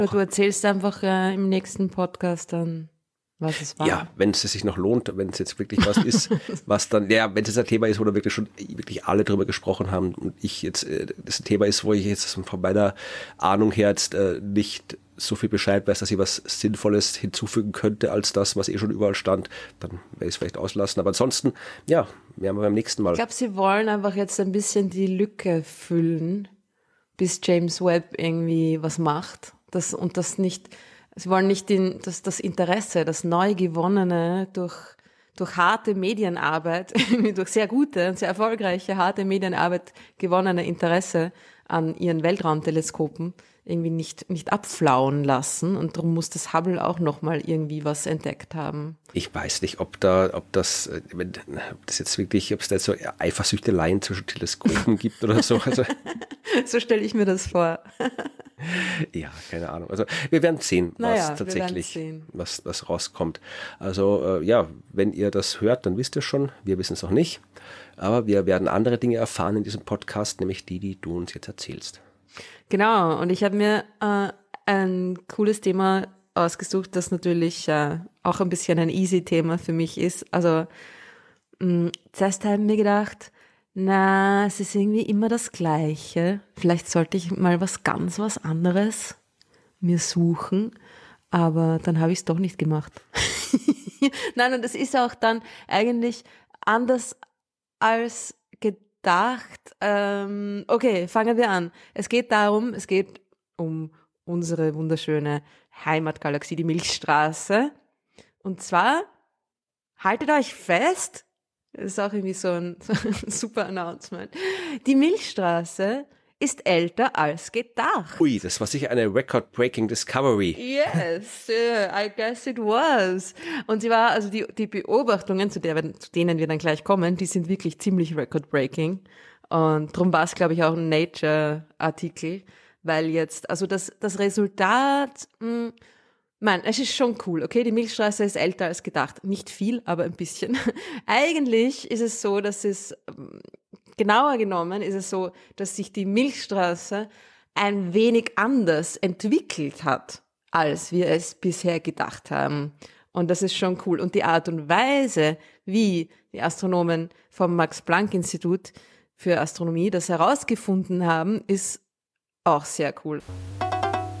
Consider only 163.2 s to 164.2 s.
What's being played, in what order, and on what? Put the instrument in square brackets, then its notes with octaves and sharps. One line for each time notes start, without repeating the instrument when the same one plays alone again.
[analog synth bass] F#2
G2
[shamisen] E4 F#4
E4 F#4
F4 G4
E4 F#4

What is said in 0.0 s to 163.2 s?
Oder du erzählst einfach äh, im nächsten Podcast dann was es war. Ja, wenn es sich noch lohnt, wenn es jetzt wirklich was ist, was dann, ja, wenn es ein Thema ist, wo da wirklich schon wirklich alle drüber gesprochen haben und ich jetzt, äh, das ein Thema ist, wo ich jetzt von meiner Ahnung her jetzt äh, nicht so viel Bescheid weiß, dass ich was Sinnvolles hinzufügen könnte, als das, was eh schon überall stand, dann werde ich es vielleicht auslassen. Aber ansonsten, ja, werden wir beim nächsten Mal. Ich glaube, sie wollen einfach jetzt ein bisschen die Lücke füllen, bis James Webb irgendwie was macht. Das, und das nicht, Sie wollen nicht den, das, das Interesse, das neu gewonnene durch, durch harte Medienarbeit, durch sehr gute und sehr erfolgreiche harte Medienarbeit gewonnene Interesse an ihren Weltraumteleskopen irgendwie nicht, nicht abflauen lassen. Und darum muss das Hubble auch nochmal irgendwie was entdeckt haben. Ich weiß nicht, ob da, ob das, ob das jetzt wirklich, ob es da jetzt so Eifersüchteleien zwischen Teleskopen gibt oder so. Also, so stelle ich mir das vor. ja, keine Ahnung. Also wir werden sehen, was naja, tatsächlich, sehen. Was, was rauskommt. Also äh, ja, wenn ihr das hört, dann wisst ihr schon, wir wissen es noch nicht. Aber wir werden andere Dinge erfahren in diesem Podcast, nämlich die, die du uns jetzt erzählst. Genau, und ich habe mir äh, ein cooles Thema ausgesucht, das natürlich äh, auch ein bisschen ein easy Thema für mich ist. Also mh, zuerst haben wir gedacht, na, es ist irgendwie immer das Gleiche. Vielleicht sollte ich mal was ganz was anderes mir suchen, aber dann habe ich es doch nicht gemacht. Nein, und das ist auch dann eigentlich anders als gedacht. Ähm, okay, fangen wir an. Es geht darum, es geht um unsere wunderschöne Heimatgalaxie, die Milchstraße. Und zwar, haltet euch fest, das ist auch irgendwie so ein, so ein super Announcement. Die Milchstraße ist älter als gedacht. Ui, das war sicher eine record-breaking Discovery. Yes, yeah, I guess it was. Und sie war, also die, die Beobachtungen, zu, der, zu denen wir dann gleich kommen, die sind wirklich ziemlich record-breaking. Und darum war es, glaube ich, auch ein Nature-Artikel, weil jetzt, also das, das Resultat, mh, Nein, es ist schon cool, okay? Die Milchstraße ist älter als gedacht. Nicht viel, aber ein bisschen. Eigentlich ist es so, dass es, ähm, genauer genommen ist es so, dass sich die Milchstraße ein wenig anders entwickelt hat, als wir es bisher gedacht haben. Und das ist schon cool. Und die Art und Weise, wie die Astronomen vom Max-Planck-Institut für Astronomie das herausgefunden haben, ist auch sehr cool.